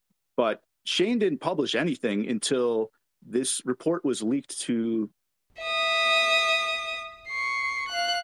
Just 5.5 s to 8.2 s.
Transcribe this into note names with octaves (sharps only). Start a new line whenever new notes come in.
E5 D#6
C#6 C7
F5 F#6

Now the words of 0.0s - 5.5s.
but Shane didn't publish anything until this report was leaked to